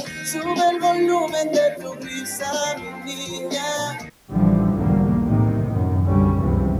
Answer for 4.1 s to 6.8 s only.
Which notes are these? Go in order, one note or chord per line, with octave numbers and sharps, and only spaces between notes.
A1 D3 E3 F3 G3
B1 E2 G#2 D3 G3 A#3
A2 C3 D#3
F#2 D#3
B1 D3 G3 C#4
G1 C#2 C3 E3 F3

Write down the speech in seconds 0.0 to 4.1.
Sube el volumen de tu risa, mi niña.